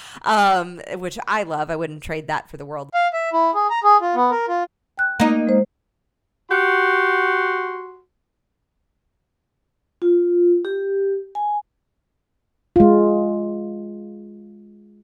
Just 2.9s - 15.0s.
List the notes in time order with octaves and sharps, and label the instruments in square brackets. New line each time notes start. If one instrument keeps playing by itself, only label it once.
[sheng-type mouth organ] F5
E5
E4
G#4
A#5
G#4
F4
B3
A#4
F4
[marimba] G5 F#6
[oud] A#3 D#4
[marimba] G#3 C5
[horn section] F#4 G4 F#5 C6
[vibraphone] F4
G4
G#5
[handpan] G#3 F4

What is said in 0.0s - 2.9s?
um, which I love. I wouldn't trade that for the world.